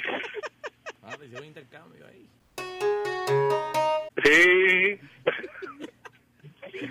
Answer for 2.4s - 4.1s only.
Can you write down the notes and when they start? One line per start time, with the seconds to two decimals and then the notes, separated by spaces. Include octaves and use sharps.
2.58 F#4
2.81 G#3
3.05 F#4
3.27 C#3
3.50 D#4
3.74 D#4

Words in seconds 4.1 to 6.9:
Sí.